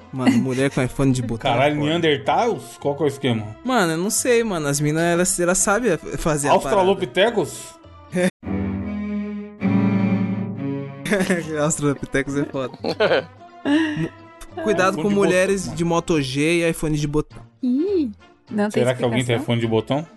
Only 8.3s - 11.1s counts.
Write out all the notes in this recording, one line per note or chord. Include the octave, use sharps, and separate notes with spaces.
E2 G2
G#3
A2 C#3 F#3 G3
C#3